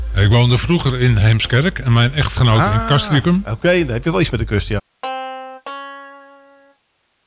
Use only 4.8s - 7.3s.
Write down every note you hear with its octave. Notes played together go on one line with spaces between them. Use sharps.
C4
C#4